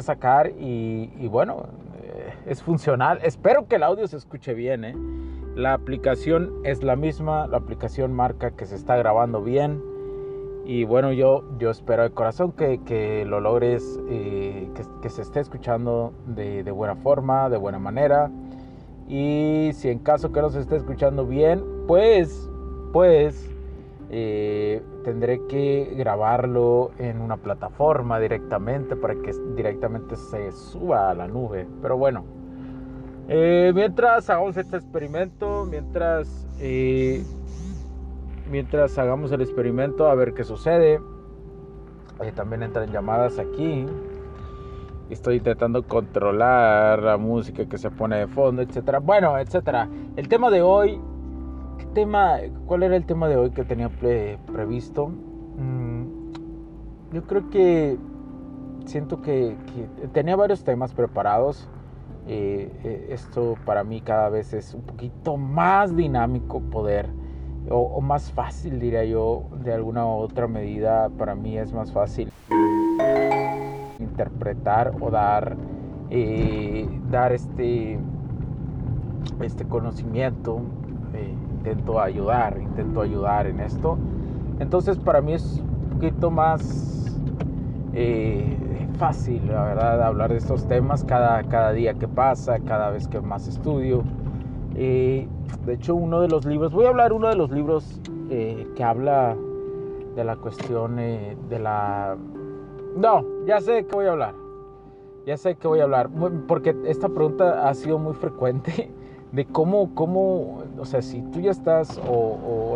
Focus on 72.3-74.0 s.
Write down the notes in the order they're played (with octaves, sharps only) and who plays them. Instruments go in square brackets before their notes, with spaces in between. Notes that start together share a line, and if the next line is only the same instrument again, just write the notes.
[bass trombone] G#2 [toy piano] E4
[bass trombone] C#3 [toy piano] E5
[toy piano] F#5
G#5